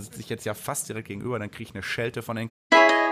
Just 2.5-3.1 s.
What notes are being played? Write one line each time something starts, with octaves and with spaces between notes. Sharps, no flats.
E4 G#4 C#5 E5
D#5